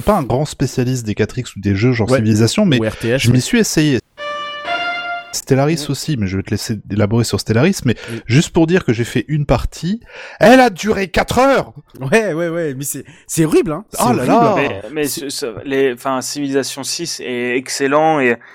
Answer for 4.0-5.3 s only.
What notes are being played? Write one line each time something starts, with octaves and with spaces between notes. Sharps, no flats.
D5
F5